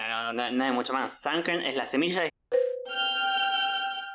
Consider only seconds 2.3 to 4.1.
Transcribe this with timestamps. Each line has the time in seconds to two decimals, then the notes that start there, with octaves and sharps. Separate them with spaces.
2.52 B4 C5
2.88 G5 F6 G6